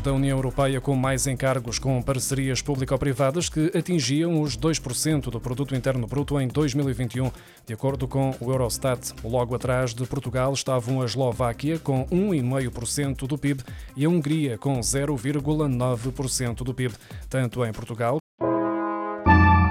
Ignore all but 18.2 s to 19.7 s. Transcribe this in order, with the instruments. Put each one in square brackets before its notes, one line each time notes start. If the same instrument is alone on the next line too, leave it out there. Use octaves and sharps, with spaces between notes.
[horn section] G#3 [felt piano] E4 C5
[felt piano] B1 G#2 [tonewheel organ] F2 D6 [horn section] A5